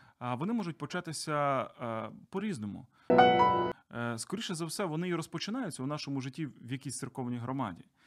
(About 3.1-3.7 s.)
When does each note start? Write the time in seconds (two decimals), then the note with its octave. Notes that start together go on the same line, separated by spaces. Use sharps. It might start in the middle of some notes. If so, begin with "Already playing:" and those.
Already playing: C#2 B2 F#3 B3 E5
3.18 F#5
3.39 B5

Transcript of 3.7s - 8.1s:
Е, скоріше за все, вони і розпочинаються у нашому житті в якійсь церковній громаді.